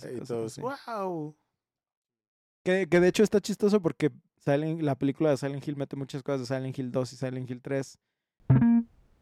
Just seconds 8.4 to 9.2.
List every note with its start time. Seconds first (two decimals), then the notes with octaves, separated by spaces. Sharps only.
8.50 C3
8.55 A3
8.61 A#3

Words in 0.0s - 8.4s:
y Y cosas todos, así. wow. Que, que de hecho está chistoso porque Silent- la película de Silent Hill mete muchas cosas de Silent Hill 2 y Silent Hill 3.